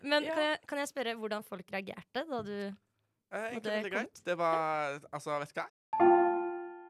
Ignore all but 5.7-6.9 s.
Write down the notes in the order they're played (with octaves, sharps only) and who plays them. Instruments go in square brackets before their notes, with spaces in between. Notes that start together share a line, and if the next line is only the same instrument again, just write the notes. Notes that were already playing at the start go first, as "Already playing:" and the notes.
[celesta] A5
[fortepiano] F4 [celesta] G5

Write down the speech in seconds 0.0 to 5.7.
Men Ja. kan, jeg, kan jeg spørre hvordan folk reagerte da du Eh, egentlig det veldig greit. Det var Altså, vet du hva?